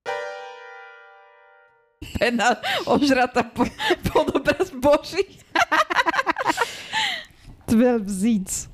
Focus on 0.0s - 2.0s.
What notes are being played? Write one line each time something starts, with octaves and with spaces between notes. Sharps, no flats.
A#4 B4 D5 G5 A#5 B5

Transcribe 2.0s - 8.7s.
pena ožrata po, podobraz Boží. 12 seats.